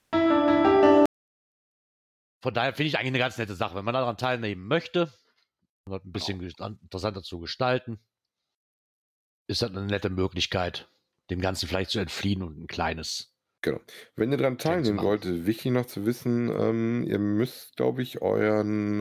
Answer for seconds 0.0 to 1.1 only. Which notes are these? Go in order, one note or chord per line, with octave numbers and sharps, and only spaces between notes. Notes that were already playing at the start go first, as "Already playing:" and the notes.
E4
D4
E4
G4
D4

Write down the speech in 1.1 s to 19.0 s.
Von daher finde ich eigentlich eine ganz nette Sache. Wenn man daran teilnehmen möchte, und das ein bisschen gest- interessanter zu gestalten, ist das eine nette Möglichkeit, dem Ganzen vielleicht zu entfliehen und ein kleines Genau. Wenn ihr daran teilnehmen wollt, wichtig noch zu wissen, ähm, ihr müsst, glaube ich, euren